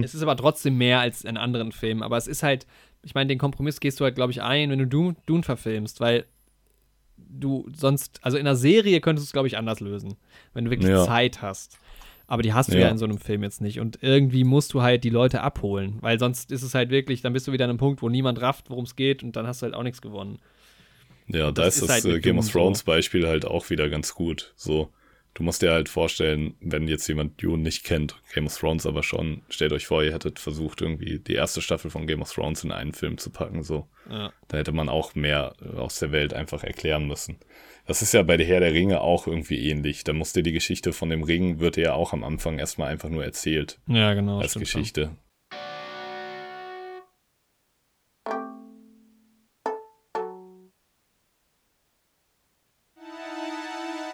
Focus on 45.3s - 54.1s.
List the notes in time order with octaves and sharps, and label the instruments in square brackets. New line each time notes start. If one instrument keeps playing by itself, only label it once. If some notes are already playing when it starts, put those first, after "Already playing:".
[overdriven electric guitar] F#4 D5
[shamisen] A3 C4 G4
A4
F#3 A4
[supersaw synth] D#4 E4 F#5 A5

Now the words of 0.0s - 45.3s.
Es ist aber trotzdem mehr als in anderen Filmen. Aber es ist halt, ich meine, den Kompromiss gehst du halt, glaube ich, ein, wenn du Dune, Dune verfilmst, weil du sonst, also in einer Serie könntest du es, glaube ich, anders lösen, wenn du wirklich Ja. Zeit hast. Aber die hast du ja. Ja. in so einem Film jetzt nicht. Und irgendwie musst du halt die Leute abholen, weil sonst ist es halt wirklich, dann bist du wieder an einem Punkt, wo niemand rafft, worum es geht und dann hast du halt auch nichts gewonnen. Ja, da Das ist ist das halt äh, Game of Thrones Beispiel halt auch wieder ganz gut. So, du musst dir halt vorstellen, wenn jetzt jemand Dune nicht kennt, Game of Thrones aber schon, stellt euch vor, ihr hättet versucht, irgendwie die erste Staffel von Game of Thrones in einen Film zu packen, so. Ja. Da hätte man auch mehr äh, aus der Welt einfach erklären müssen. Das ist ja bei der Herr der Ringe auch irgendwie ähnlich. Da musste die Geschichte von dem Ring, wird ja auch am Anfang erstmal einfach nur erzählt Ja, genau. als stimmt schon. Geschichte.